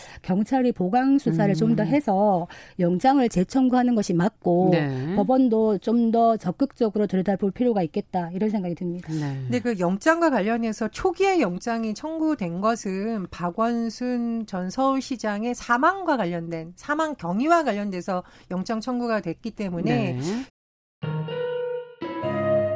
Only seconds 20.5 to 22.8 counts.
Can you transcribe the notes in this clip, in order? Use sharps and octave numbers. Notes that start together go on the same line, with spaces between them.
D#3 A#4
A#4 B4
E4 C#5
G#2 C#3 F4 D#5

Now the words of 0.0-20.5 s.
경찰이 보강 수사를 음. 좀더 해서 영장을 재청구하는 것이 맞고 네. 법원도 좀 더 적극적으로 들여다볼 필요가 있겠다 이런 생각이 듭니다. 네. 근데 그 영장과 관련해서 초기에 영장이 청구된 것은 박원순 전 서울시장 시장의 사망과 관련된 사망 경위와 관련돼서 영장 청구가 됐기 때문에 네.